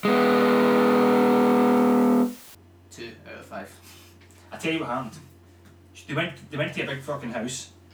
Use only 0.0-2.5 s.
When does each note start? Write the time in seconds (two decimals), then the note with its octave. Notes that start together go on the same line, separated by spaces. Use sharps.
0.05 G#3 B3